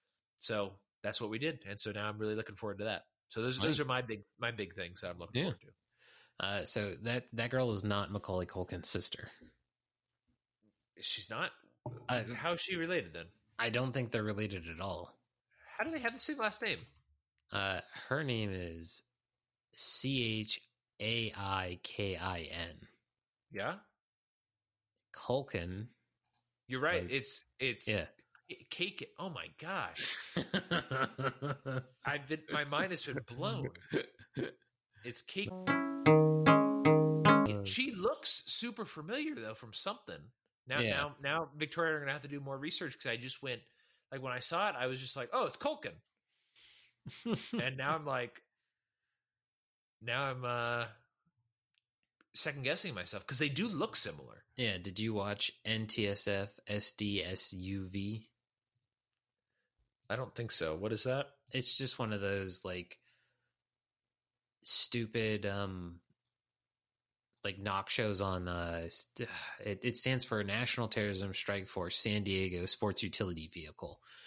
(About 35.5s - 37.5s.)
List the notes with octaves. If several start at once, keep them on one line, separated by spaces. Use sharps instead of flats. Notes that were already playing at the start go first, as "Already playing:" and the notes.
Already playing: F#3
C#4 E4
D#3
G#3 C#4
D#3
G#3 C#4